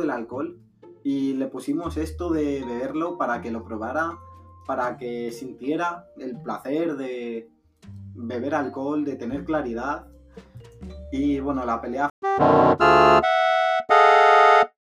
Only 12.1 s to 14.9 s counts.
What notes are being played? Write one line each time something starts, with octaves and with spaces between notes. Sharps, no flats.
G4
F#2 B2 D3 D#3
D2 A3 F4 G#4 E6 F6
E5 F#5
G#4 A4 D#5 F5 F#5